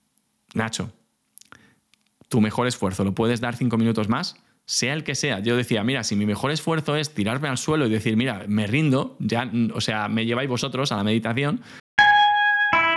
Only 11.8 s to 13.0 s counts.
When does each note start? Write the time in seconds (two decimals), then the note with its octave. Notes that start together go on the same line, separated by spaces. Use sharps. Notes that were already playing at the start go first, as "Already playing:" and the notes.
11.99 G#5
12.73 E4